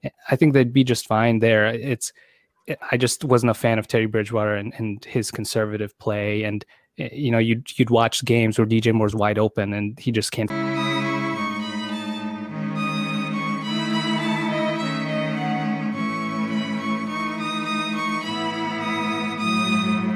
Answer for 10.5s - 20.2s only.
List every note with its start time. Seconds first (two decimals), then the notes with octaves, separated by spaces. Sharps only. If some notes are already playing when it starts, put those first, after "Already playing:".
Already playing: C#3 G#3 C#4 E4
10.77 D#6
11.05 C#6
11.34 A2 G#3 D#4 C#6
11.63 B5
11.92 A5
12.49 D#3 G#3 C#4
12.78 D#6
13.35 C#6
13.65 D#3 A3 E4 B5
13.94 B5
14.22 A5
14.50 D#5
14.80 D#3 A3 C#4 E5
15.08 D#5
15.37 F#5
15.94 A2 E3 A3 C#4 C#6
16.52 B5
16.81 C#6
17.09 E3 A3 D#4 C#6
17.39 D#6
17.66 D#6
17.96 C#6
18.24 A2 E3 B3 E4 B5
18.82 D#6
19.40 A2 F#3 A3 D#6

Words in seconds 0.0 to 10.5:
I think they'd be just fine there. It's I just wasn't a fan of Teddy Bridgewater and, and his conservative play. And you know, you'd you'd watch games where DJ Moore's wide open and he just can't